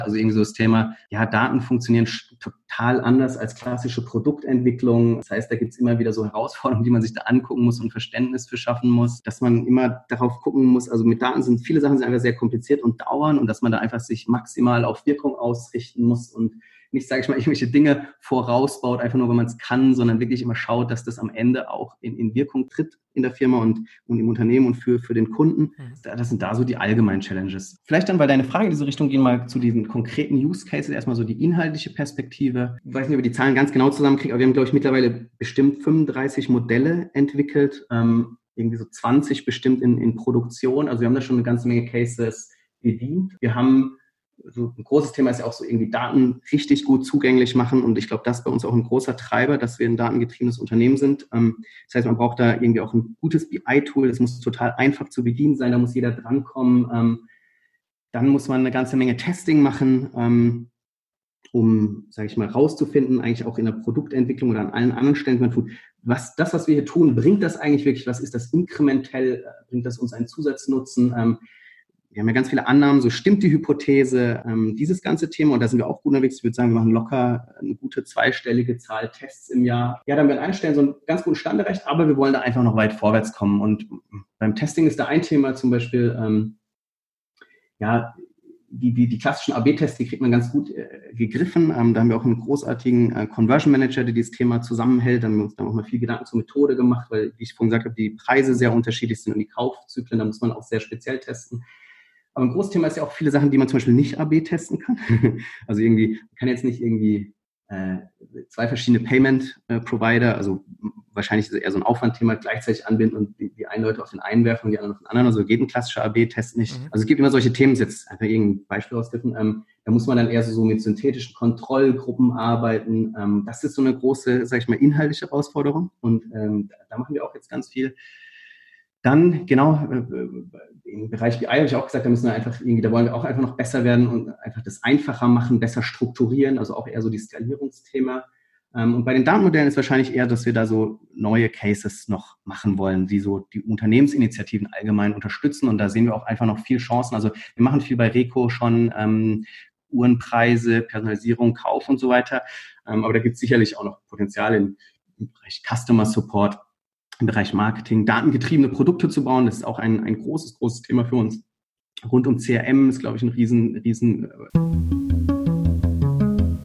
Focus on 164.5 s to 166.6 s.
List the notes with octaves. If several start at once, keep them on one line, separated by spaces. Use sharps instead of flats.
E3
E2
C#4
E2
C#4
E3
E2
E2
C#3
G#3
E2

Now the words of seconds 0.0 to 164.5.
Also irgendwie so das Thema, ja, Daten funktionieren total anders als klassische Produktentwicklung. Das heißt, da gibt es immer wieder so Herausforderungen, die man sich da angucken muss und Verständnis für schaffen muss, dass man immer darauf gucken muss. Also mit Daten sind viele Sachen sind einfach sehr kompliziert und dauern und dass man da einfach sich maximal auf Wirkung ausrichten muss und nicht, sage ich mal, irgendwelche Dinge vorausbaut, einfach nur, wenn man es kann, sondern wirklich immer schaut, dass das am Ende auch in, in Wirkung tritt in der Firma und, und im Unternehmen und für, für den Kunden. Das sind da so die allgemeinen Challenges. Vielleicht dann, weil deine Frage in diese Richtung gehen, mal zu diesen konkreten Use Cases, erstmal so die inhaltliche Perspektive. Ich weiß nicht, ob wir die Zahlen ganz genau zusammenkriegen, aber wir haben, glaube ich, mittlerweile bestimmt 35 Modelle entwickelt, ähm, irgendwie so 20 bestimmt in, in Produktion. Also wir haben da schon eine ganze Menge Cases bedient. Wir haben so ein großes Thema ist ja auch so irgendwie Daten richtig gut zugänglich machen. Und ich glaube, das ist bei uns auch ein großer Treiber, dass wir ein datengetriebenes Unternehmen sind. Ähm, das heißt, man braucht da irgendwie auch ein gutes BI-Tool. Das muss total einfach zu bedienen sein. Da muss jeder drankommen. Ähm, dann muss man eine ganze Menge Testing machen, ähm, um, sage ich mal, rauszufinden, eigentlich auch in der Produktentwicklung oder an allen anderen Stellen, die man tut, was das, was wir hier tun, bringt das eigentlich wirklich? Was ist das inkrementell? Bringt das uns einen Zusatznutzen? Wir haben ja ganz viele Annahmen, so stimmt die Hypothese, ähm, dieses ganze Thema, und da sind wir auch gut unterwegs. Ich würde sagen, wir machen locker eine gute zweistellige Zahl Tests im Jahr. Ja, dann werden wir an Stellen so einen ganz guten Stand erreicht, aber wir wollen da einfach noch weit vorwärts kommen. Und beim Testing ist da ein Thema zum Beispiel, ähm, ja, die, die, die klassischen AB-Tests, die kriegt man ganz gut äh, gegriffen. Ähm, da haben wir auch einen großartigen äh, Conversion Manager, der dieses Thema zusammenhält. Da haben wir uns dann auch mal viel Gedanken zur Methode gemacht, weil, wie ich vorhin gesagt habe, die Preise sehr unterschiedlich sind und die Kaufzyklen, da muss man auch sehr speziell testen. Aber ein großes Thema ist ja auch viele Sachen, die man zum Beispiel nicht AB testen kann. also irgendwie, man kann jetzt nicht irgendwie äh, zwei verschiedene Payment-Provider, also wahrscheinlich eher so ein Aufwandthema, gleichzeitig anbinden und die, die einen Leute auf den einen werfen und die anderen auf den anderen. Also geht ein klassischer AB-Test nicht. Mhm. Also es gibt immer solche Themen, jetzt einfach irgendein Beispiel rausgriffen. Ähm, da muss man dann eher so, so mit synthetischen Kontrollgruppen arbeiten. Ähm, das ist so eine große, sag ich mal, inhaltliche Herausforderung. Und ähm, da machen wir auch jetzt ganz viel. Dann, genau, äh, äh, im Bereich BI habe ich auch gesagt, da müssen wir einfach irgendwie, da wollen wir auch einfach noch besser werden und einfach das einfacher machen, besser strukturieren, also auch eher so die Skalierungsthema. Ähm, und bei den Datenmodellen ist wahrscheinlich eher, dass wir da so neue Cases noch machen wollen, die so die Unternehmensinitiativen allgemein unterstützen. Und da sehen wir auch einfach noch viel Chancen. Also wir machen viel bei Reco schon, ähm, Uhrenpreise, Personalisierung, Kauf und so weiter. Ähm, aber da gibt es sicherlich auch noch Potenzial im, im Bereich Customer Support im Bereich Marketing, datengetriebene Produkte zu bauen. Das ist auch ein, ein großes, großes Thema für uns. Rund um CRM ist, glaube ich, ein riesen, riesen äh,